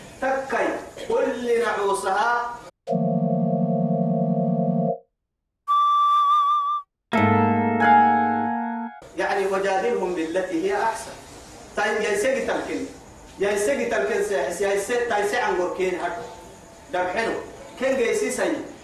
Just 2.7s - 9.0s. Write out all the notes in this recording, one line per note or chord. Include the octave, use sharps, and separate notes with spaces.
D#3 F3 F#3 A3 A#3
D6
G#2 A3 A#3 A4
F5 F#5 G#5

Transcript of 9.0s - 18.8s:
يعني وجادلهم بالتي هي أحسن. طيب يا سيدي تلكن سيدي تلكن سيحس يا سيدي تايسي عن غوركين هاد دب حلو. كن جيسي سي